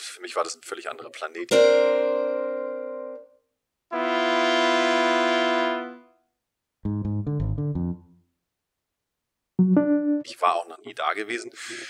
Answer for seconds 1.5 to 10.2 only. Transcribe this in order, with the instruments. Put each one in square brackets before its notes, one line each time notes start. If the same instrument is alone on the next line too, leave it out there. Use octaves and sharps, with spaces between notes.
[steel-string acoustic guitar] C4 D4 A#4 C5
[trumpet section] B3 E4 F4
[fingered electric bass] G#2
G#2
D3
G#1
D3
F2
[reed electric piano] F#3
D4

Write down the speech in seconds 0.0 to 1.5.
Für mich war das ein völlig anderer Planet.